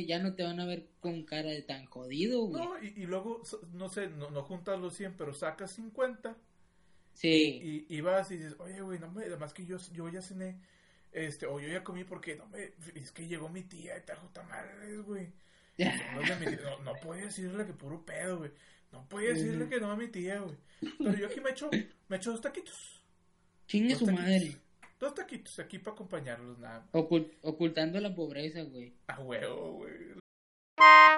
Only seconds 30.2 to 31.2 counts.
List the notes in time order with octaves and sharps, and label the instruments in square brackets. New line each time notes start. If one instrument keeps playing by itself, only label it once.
[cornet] D#4 [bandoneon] C6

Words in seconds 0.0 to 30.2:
Ya no te van a ver con cara de tan jodido, güey. No, y, y luego, no sé, no, no juntas los 100, pero sacas 50. Sí. Y, y vas y dices, oye, güey, no me, además que yo, yo ya cené, este, o yo ya comí porque, no me, es que llegó mi tía y trajo tamales, güey. No, no, podía decirle que puro pedo, güey. No podía decirle que no a mi tía, güey. Pero yo aquí me echo, me echo dos taquitos. Chingue su madre. Dos taquitos aquí para acompañarlos, nada. ocultando la pobreza, güey. A huevo, güey.